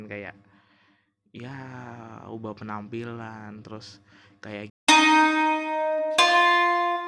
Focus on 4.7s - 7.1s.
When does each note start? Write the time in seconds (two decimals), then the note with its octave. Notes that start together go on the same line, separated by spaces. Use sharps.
4.88 D#4
6.18 F4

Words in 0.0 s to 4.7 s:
kayak ya ubah penampilan terus kayak